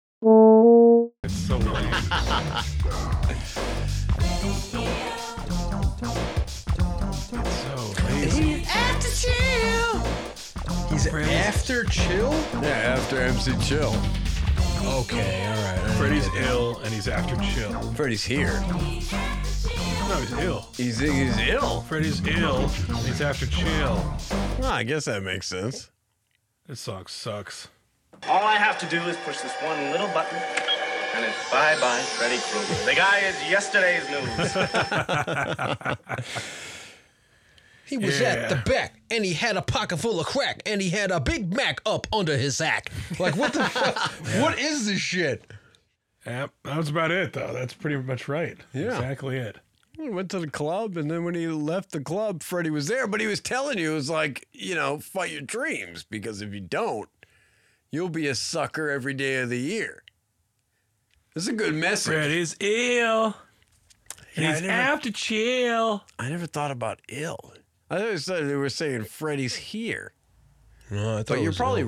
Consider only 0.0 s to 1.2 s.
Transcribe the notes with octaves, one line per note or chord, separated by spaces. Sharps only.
A3
A#3